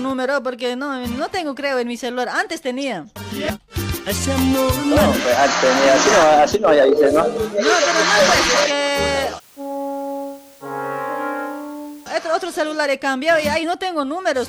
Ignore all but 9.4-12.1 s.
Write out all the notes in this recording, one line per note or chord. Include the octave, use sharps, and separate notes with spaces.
C#4
C#3 C4 C#4 A#4
D4